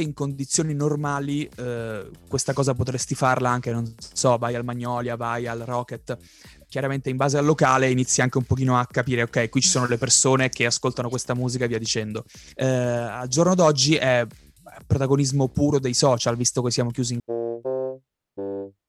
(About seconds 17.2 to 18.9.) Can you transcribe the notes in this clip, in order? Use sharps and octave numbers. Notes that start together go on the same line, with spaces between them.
A#2
C3
G2